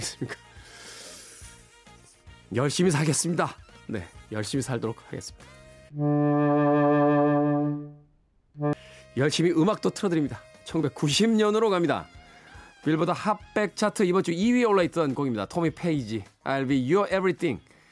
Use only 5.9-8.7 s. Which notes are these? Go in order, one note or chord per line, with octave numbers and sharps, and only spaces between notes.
D3
D3